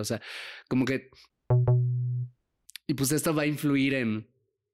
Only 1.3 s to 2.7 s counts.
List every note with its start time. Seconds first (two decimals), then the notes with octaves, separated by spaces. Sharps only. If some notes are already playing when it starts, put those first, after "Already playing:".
1.50 B2
1.68 B2